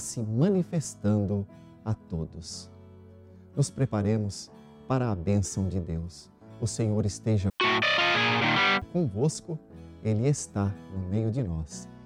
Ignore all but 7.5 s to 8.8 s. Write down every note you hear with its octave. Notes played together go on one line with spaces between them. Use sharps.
A2 F#4
D5 D#5
F4 D#5
A#2 G#4
A#2 D#3
G3 B3